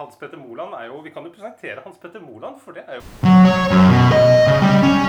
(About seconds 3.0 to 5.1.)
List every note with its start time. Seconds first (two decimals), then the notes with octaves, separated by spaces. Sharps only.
3.25 F#3
3.44 C#5
3.71 F#2
3.89 B2
4.12 D#5
4.47 C#3
4.62 G3
4.83 C#4